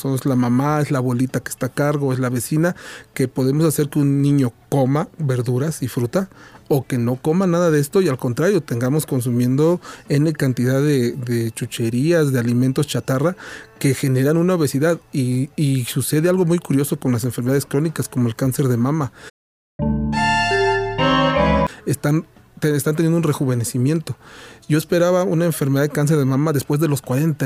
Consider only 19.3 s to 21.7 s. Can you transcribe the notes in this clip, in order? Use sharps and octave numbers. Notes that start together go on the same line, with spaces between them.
C2 D3 A3
D1 F5 A5
G4
A#1 D#3 C4 C#5 A#5 F7
C#2 E3 G#3 C#4 B4 D5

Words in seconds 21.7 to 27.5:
Están, te- están teniendo un rejuvenecimiento. Yo esperaba una enfermedad de cáncer de mama después de los 40.